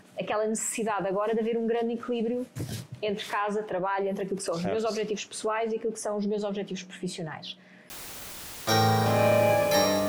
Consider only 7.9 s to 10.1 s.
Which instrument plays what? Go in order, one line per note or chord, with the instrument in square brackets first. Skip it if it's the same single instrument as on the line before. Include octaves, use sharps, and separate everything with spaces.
[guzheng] E2 B4 G#5 [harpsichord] A2 A#4 G5
[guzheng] G#3 C4 [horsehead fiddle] D5 G#5
[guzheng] G2 D#5 C6 [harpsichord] A4 A#5